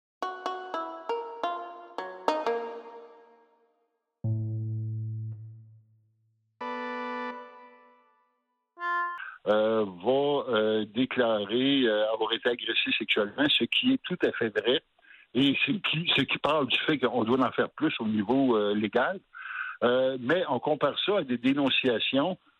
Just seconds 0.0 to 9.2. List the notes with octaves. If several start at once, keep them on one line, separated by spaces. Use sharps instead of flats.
F#4
F#4
E4
A#4
F4
F#3
D#4
A#3
A2
B3 A4 B4 D5
F4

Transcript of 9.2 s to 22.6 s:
euh, va euh, déclarer avoir été agressée sexuellement, ce qui est tout à fait vrai. Et ce qui, ce qui parle du fait qu'on doit en faire plus au niveau légal. mais on compare ça à des dénonciations